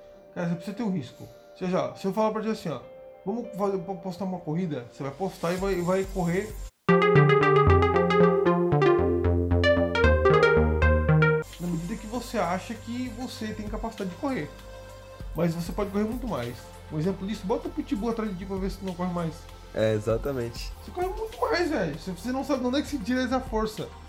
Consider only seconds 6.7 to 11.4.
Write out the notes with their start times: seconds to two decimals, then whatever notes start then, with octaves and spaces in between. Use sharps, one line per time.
6.89 F3 G4
7.02 G#4
7.15 D3 G4
7.29 G#4
7.41 D3 G4
7.56 G#4
7.67 F2 G4
7.82 G#4
7.94 F3 G4
8.10 G#4
8.20 F3 G4
8.46 F3 F4
8.72 D3
8.82 G4
8.86 F4
8.98 F2
9.25 F2
9.51 F2
9.64 D5
9.77 F2
9.95 A#4
10.04 D#2 C5
10.25 G4
10.30 D#3 G#4
10.43 A#4
10.57 D#2
10.82 D#2 C5
11.09 D#3
11.22 A#4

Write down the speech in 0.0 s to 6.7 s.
Cara, você precisa ter um risco. Ou seja, se eu falar pra ti assim, ó, vamos fazer, postar uma corrida, você vai postar e vai, vai correr